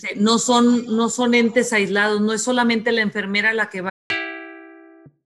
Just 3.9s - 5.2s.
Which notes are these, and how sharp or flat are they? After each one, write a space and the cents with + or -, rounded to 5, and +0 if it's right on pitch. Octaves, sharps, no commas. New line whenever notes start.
E4 -5 G4 +0 F#5 -35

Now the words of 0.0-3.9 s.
Este, no, son, no son entes aislados, no es solamente la enfermera la que va